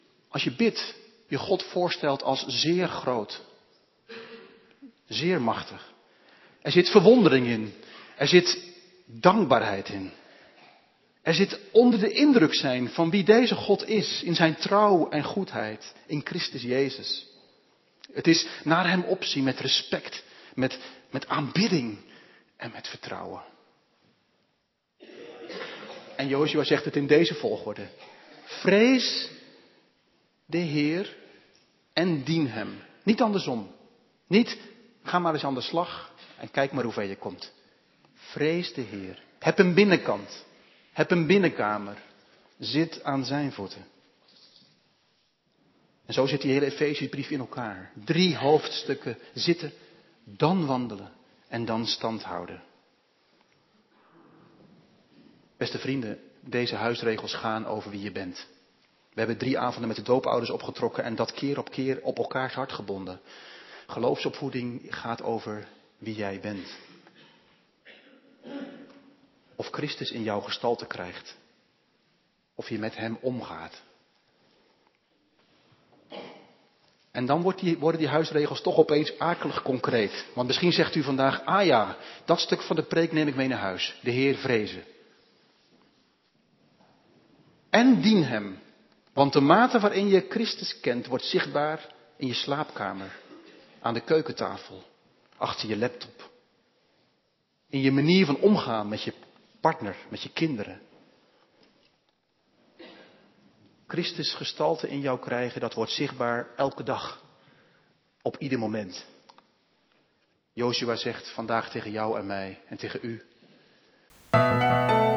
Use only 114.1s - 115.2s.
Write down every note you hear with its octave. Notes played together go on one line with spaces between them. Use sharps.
B2 E5
B2
F#5
B2
A3 A5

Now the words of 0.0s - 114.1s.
als je bidt, je God voorstelt als zeer groot. Zeer machtig. Er zit verwondering in. Er zit dankbaarheid in. Er zit onder de indruk zijn van wie deze God is, in zijn trouw en goedheid, in Christus Jezus. Het is naar Hem opzien met respect, met, met aanbidding en met vertrouwen. En Joshua zegt het in deze volgorde. Vrees de Heer en dien Hem. Niet andersom. Niet, ga maar eens aan de slag en kijk maar hoe ver je komt. Vrees de Heer. Heb een binnenkant. Heb een binnenkamer. Zit aan zijn voeten. En zo zit die hele Efeziëbrief in elkaar. Drie hoofdstukken zitten, dan wandelen en dan stand houden. Beste vrienden, deze huisregels gaan over wie je bent. We hebben drie avonden met de doopouders opgetrokken en dat keer op keer op elkaars hart gebonden. Geloofsopvoeding gaat over wie jij bent. Of Christus in jouw gestalte krijgt. Of je met Hem omgaat. En dan worden die huisregels toch opeens akelig concreet. Want misschien zegt u vandaag, ah ja, dat stuk van de preek neem ik mee naar huis. De Heer vrezen. En dien Hem. Want de mate waarin je Christus kent wordt zichtbaar in je slaapkamer, aan de keukentafel, achter je laptop. In je manier van omgaan met je partner, met je kinderen. Christus gestalte in jou krijgen, dat wordt zichtbaar elke dag. Op ieder moment. Joshua zegt vandaag tegen jou en mij en tegen u.